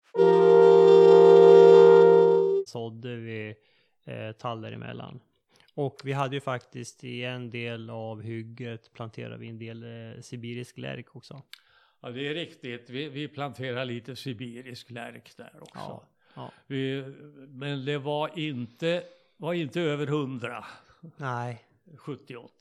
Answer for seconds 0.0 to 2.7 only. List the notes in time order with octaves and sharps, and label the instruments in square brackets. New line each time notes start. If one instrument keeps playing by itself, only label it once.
[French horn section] F3 A#4 [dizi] G4